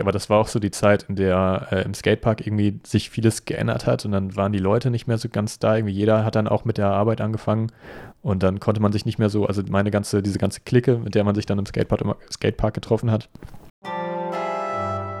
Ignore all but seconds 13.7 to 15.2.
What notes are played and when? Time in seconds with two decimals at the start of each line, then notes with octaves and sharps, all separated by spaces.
13.85 F3 G3 G4 A5
14.32 E4 F4 G#4 E5
14.69 G2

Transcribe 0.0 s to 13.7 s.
Aber das war auch so die Zeit, in der äh, im Skatepark irgendwie sich vieles geändert hat und dann waren die Leute nicht mehr so ganz da. Irgendwie jeder hat dann auch mit der Arbeit angefangen und dann konnte man sich nicht mehr so, also meine ganze, diese ganze Clique, mit der man sich dann im Skatepark, im Skatepark getroffen hat,